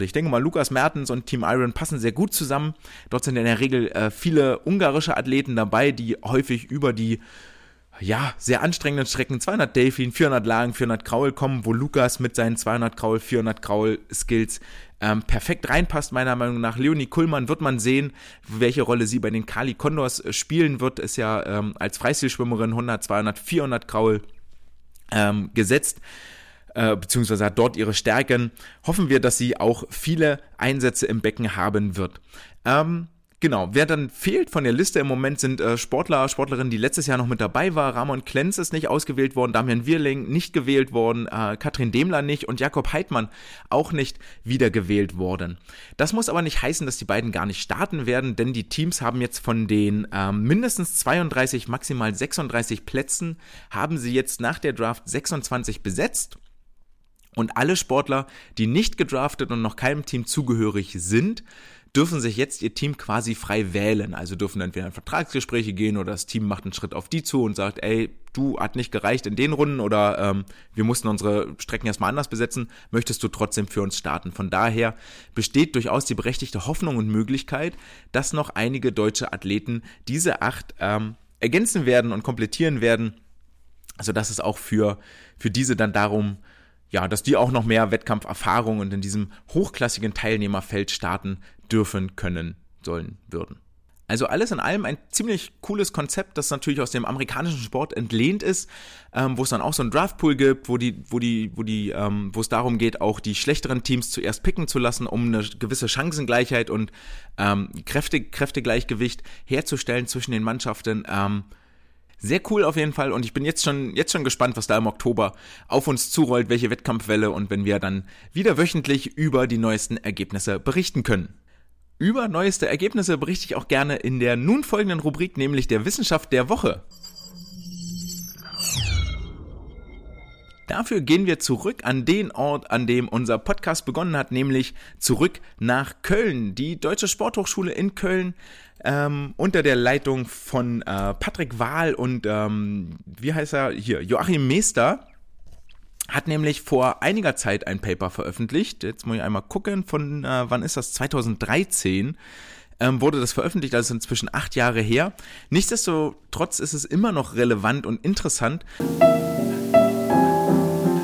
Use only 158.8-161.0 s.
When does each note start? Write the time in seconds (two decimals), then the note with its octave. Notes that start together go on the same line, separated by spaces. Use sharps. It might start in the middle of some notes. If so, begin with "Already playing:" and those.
Already playing: F2 C#3 E3 A#3
159.01 F2 C#3 E3 A#3 E5
159.37 A#2 G3 C#4
159.74 A#2 G3 C#4 E5
160.10 F2 E3 G3 C4 G#5
160.46 F2 E3 G3 C4
160.84 F3 C4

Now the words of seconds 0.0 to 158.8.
Ich denke mal, Lukas Mertens und Team Iron passen sehr gut zusammen. Dort sind in der Regel äh, viele ungarische Athleten dabei, die häufig über die ja, sehr anstrengenden Strecken, 200 Delfin, 400 Lagen, 400 Kraul kommen, wo Lukas mit seinen 200 Kraul, 400 Kraul Skills ähm, perfekt reinpasst, meiner Meinung nach. Leonie Kuhlmann wird man sehen, welche Rolle sie bei den Kali Condors äh, spielen wird, ist ja ähm, als Freistilschwimmerin 100, 200, 400 Kraul ähm, gesetzt äh, beziehungsweise hat dort ihre Stärken. Hoffen wir, dass sie auch viele Einsätze im Becken haben wird. Ähm, Genau, wer dann fehlt von der Liste im Moment sind äh, Sportler, Sportlerinnen, die letztes Jahr noch mit dabei war. Ramon Klenz ist nicht ausgewählt worden, Damian Wirling nicht gewählt worden, äh, Katrin Demler nicht und Jakob Heidmann auch nicht wiedergewählt worden. Das muss aber nicht heißen, dass die beiden gar nicht starten werden, denn die Teams haben jetzt von den äh, mindestens 32, maximal 36 Plätzen, haben sie jetzt nach der Draft 26 besetzt. Und alle Sportler, die nicht gedraftet und noch keinem Team zugehörig sind, dürfen sich jetzt ihr Team quasi frei wählen. Also dürfen entweder in Vertragsgespräche gehen oder das Team macht einen Schritt auf die zu und sagt, ey, du hat nicht gereicht in den Runden oder ähm, wir mussten unsere Strecken erstmal anders besetzen, möchtest du trotzdem für uns starten. Von daher besteht durchaus die berechtigte Hoffnung und Möglichkeit, dass noch einige deutsche Athleten diese acht ähm, ergänzen werden und komplettieren werden, also dass es auch für, für diese dann darum ja, dass die auch noch mehr Wettkampferfahrung und in diesem hochklassigen Teilnehmerfeld starten dürfen, können, sollen, würden. Also alles in allem ein ziemlich cooles Konzept, das natürlich aus dem amerikanischen Sport entlehnt ist, ähm, wo es dann auch so einen Draftpool gibt, wo die, wo die, wo die, ähm, wo es darum geht, auch die schlechteren Teams zuerst picken zu lassen, um eine gewisse Chancengleichheit und ähm, Kräfte, Kräftegleichgewicht herzustellen zwischen den Mannschaften. Ähm, sehr cool auf jeden Fall und ich bin jetzt schon, jetzt schon gespannt, was da im Oktober auf uns zurollt, welche Wettkampfwelle und wenn wir dann wieder wöchentlich über die neuesten Ergebnisse berichten können. Über neueste Ergebnisse berichte ich auch gerne in der nun folgenden Rubrik, nämlich der Wissenschaft der Woche. Dafür gehen wir zurück an den Ort, an dem unser Podcast begonnen hat, nämlich zurück nach Köln. Die Deutsche Sporthochschule in Köln ähm, unter der Leitung von äh, Patrick Wahl und ähm, wie heißt er hier Joachim Meester hat nämlich vor einiger Zeit ein Paper veröffentlicht. Jetzt muss ich einmal gucken, von äh, wann ist das? 2013 ähm, wurde das veröffentlicht, also inzwischen acht Jahre her. Nichtsdestotrotz ist es immer noch relevant und interessant,